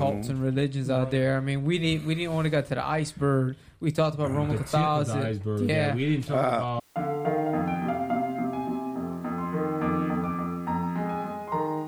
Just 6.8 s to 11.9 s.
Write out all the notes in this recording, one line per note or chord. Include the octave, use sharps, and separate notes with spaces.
D3 F5
D#3 F5
F5
F2
G5
C3
F5
C3 F5
C3
G#5
C3
F2
F2
C6
D#3
F2 D6
F2
D6
F2
F2 A#5
G#3
G#5
G#3
C6
D#3 A#5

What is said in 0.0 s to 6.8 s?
cults and religions out there. I mean, we didn't we didn't only got to the iceberg. We talked about uh, Roman The tip of the Catholicism. iceberg. Yeah, Yeah, we didn't talk Uh, about.